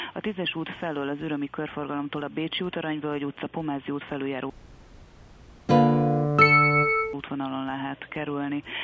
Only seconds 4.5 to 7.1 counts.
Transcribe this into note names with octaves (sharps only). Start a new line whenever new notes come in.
D3 A#3 F4 B4
A4 E6 C#7